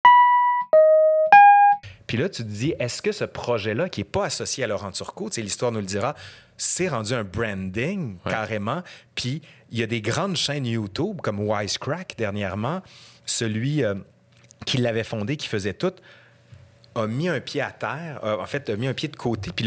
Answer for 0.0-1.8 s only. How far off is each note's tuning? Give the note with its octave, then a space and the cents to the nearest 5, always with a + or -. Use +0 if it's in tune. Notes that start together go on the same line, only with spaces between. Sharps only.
B5 -15
D#5 +10
G#5 -35